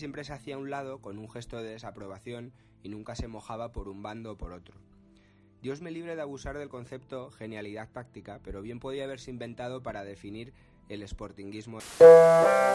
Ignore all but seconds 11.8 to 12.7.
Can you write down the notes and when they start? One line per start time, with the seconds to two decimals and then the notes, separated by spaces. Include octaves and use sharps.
12.01 E3 B4
12.42 C3 G3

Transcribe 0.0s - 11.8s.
siempre se hacía a un lado con un gesto de desaprobación y nunca se mojaba por un bando o por otro. Dios me libre de abusar del concepto genialidad táctica, pero bien podía haberse inventado para definir el sportinguismo